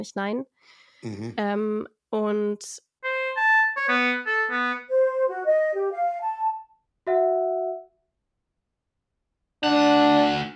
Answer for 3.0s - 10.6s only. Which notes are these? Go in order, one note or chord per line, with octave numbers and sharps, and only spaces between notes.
C5
A5
C#5
B3
A4
B3
C5
F#4
D#5
G4
F5
A5
F#4 E5 F#5
D2 D4 F#5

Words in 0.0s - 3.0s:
nicht Nein. Mhm. Ähm, und